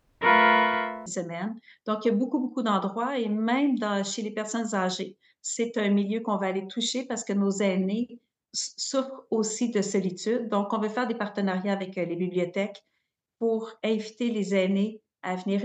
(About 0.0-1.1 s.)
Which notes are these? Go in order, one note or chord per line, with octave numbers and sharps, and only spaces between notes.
A3 F4 A#4 B4 E5 C#6